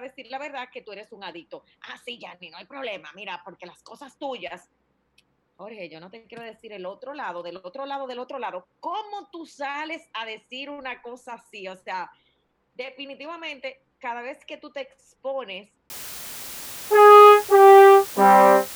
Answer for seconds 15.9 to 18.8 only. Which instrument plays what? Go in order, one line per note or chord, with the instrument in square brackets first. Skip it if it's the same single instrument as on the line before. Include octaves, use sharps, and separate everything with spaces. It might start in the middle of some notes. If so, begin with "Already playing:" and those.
[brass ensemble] G#4
G4
G3 C4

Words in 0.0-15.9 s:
a decir la verdad que tú eres un adicto. Ah, sí, Yanni, no hay problema, mira, porque las cosas tuyas. Jorge, yo no te quiero decir el otro lado, del otro lado, del otro lado. ¿Cómo tú sales a decir una cosa así? O sea, definitivamente, cada vez que tú te expones,